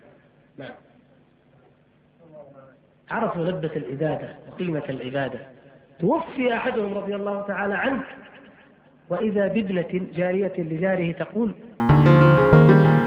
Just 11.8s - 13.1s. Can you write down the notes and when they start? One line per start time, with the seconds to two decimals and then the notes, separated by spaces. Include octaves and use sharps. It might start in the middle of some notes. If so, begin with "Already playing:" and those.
Already playing: A#2
11.89 D#2 D3
12.06 F3
12.21 F3
12.37 C#3
12.53 D#3 A#3
12.69 G3
12.84 A#2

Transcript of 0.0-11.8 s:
نعم. عرفوا لذة العبادة وقيمة العبادة. توفي أحدهم رضي الله تعالى عنه وإذا بابنة جارية لجاره تقول